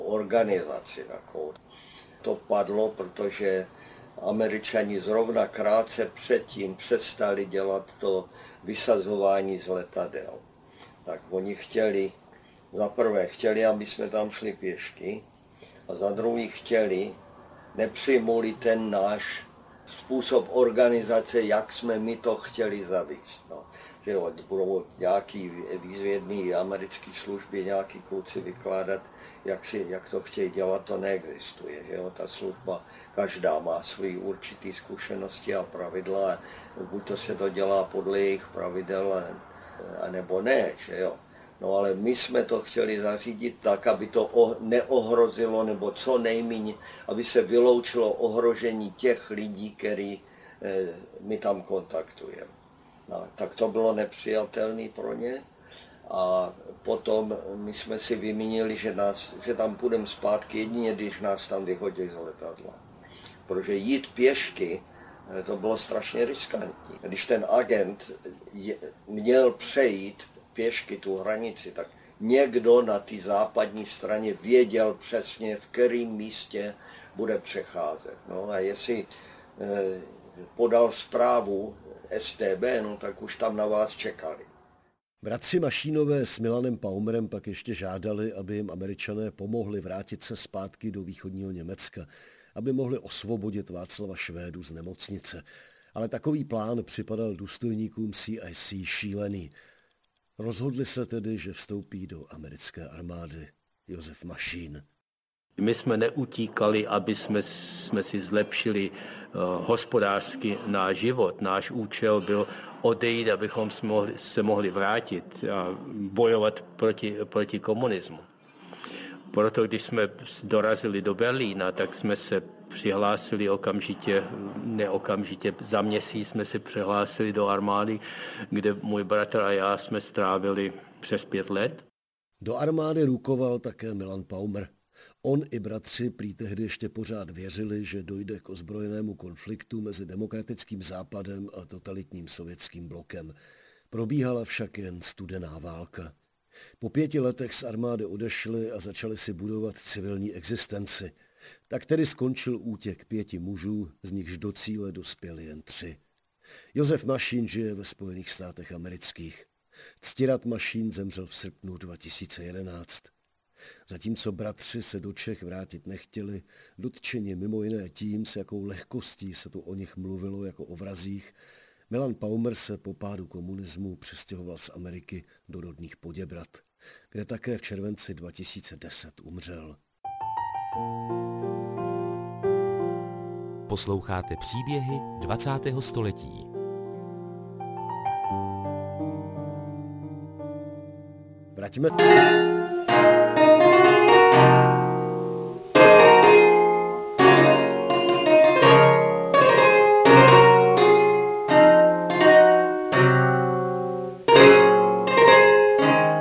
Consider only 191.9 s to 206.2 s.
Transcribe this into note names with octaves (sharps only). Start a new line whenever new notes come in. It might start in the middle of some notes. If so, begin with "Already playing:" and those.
Already playing: F3 G#3
F4 G#4
F#4
F4
A#2 G#3 D#4 F4
D#4
F4
F#4
F4 G#4
F#4 A#4
C3 F3 A#3 D#4
F3 A#3 D#4 G#4 C5
F#4 A#4
F4 G#4
C#3 F#3 A#3 C#4 F#4
F4
D#4
F4
F4
F4
D#4
F4
C5
C#3 F3 G#3 A#4 C#5
C#5
C5
A#4
G#4 C5
C3 F#3 C#4 A#4
C5
F#4 A#4
F4 G#4
F3 C4 D#4
F4
D#4 F#4
C3 F#3 C4
A#4
A#2 F#3 C#4 G#4 C5
C5
A#4
G#4 C5
D#3 G#3 C#4